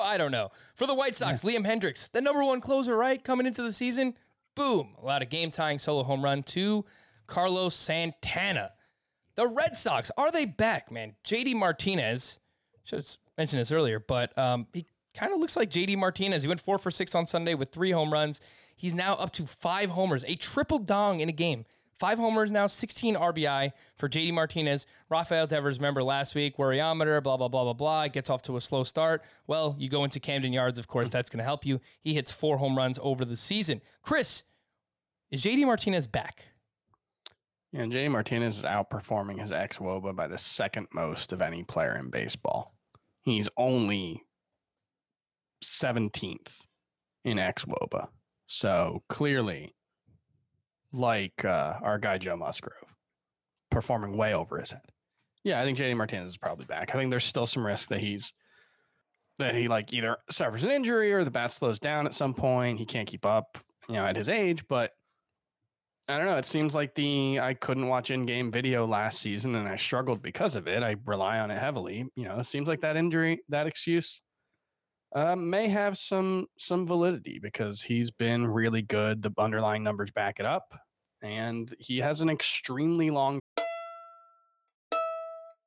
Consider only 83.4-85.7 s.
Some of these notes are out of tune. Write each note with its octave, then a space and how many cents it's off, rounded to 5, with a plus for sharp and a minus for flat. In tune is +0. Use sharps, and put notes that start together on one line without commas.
E5 +35
E5 -10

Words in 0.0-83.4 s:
I don't know. For the White Sox, Liam Hendriks, the number one closer, right? Coming into the season, boom, allowed a game tying solo home run to Carlos Santana. The Red Sox, are they back, man? JD Martinez, should have mentioned this earlier, but um, he kind of looks like JD Martinez. He went four for six on Sunday with three home runs. He's now up to five homers, a triple dong in a game. Five homers now, 16 RBI for JD Martinez. Rafael Devers, remember last week, worryometer, blah, blah, blah, blah, blah. Gets off to a slow start. Well, you go into Camden Yards, of course, that's going to help you. He hits four home runs over the season. Chris, is JD Martinez back? Yeah, JD Martinez is outperforming his xwOBA by the second most of any player in baseball. He's only 17th in xwOBA. So clearly, like uh, our guy Joe Musgrove, performing way over his head. Yeah, I think JD Martinez is probably back. I think there's still some risk that he's that he like either suffers an injury or the bat slows down at some point. He can't keep up, you know, at his age. But I don't know. It seems like the I couldn't watch in-game video last season, and I struggled because of it. I rely on it heavily. You know, it seems like that injury, that excuse, uh, may have some some validity because he's been really good. The underlying numbers back it up, and he has an extremely long